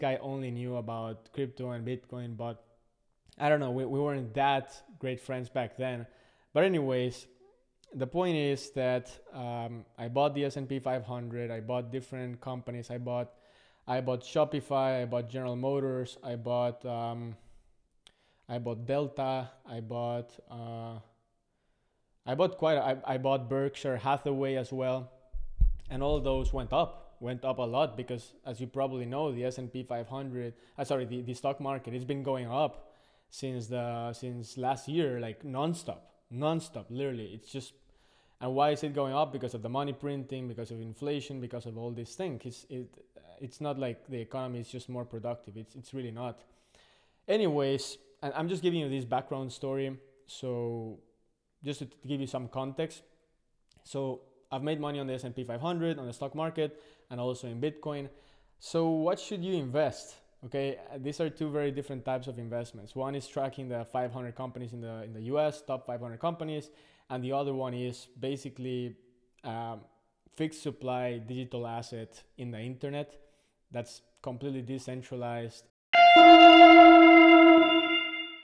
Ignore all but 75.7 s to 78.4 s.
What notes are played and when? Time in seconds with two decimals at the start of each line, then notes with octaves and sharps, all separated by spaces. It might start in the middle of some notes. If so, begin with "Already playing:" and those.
75.95 F5
76.16 E4